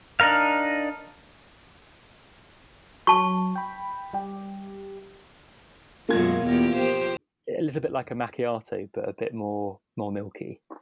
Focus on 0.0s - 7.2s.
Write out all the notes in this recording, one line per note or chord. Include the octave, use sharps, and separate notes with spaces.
D4 D#4 A#4 F5
F#3 A5 C#6
G5 B5
G3 G4
F#2 B2 G#3 A#3 F4 G#6
E2 G4
F3 G4 C5